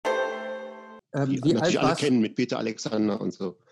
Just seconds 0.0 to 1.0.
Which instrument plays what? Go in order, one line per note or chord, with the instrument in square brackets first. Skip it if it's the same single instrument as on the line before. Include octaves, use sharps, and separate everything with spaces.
[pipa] A3 G4 C5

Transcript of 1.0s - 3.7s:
Ähm, die wie natürlich alle kennen mit Peter Alexander und so.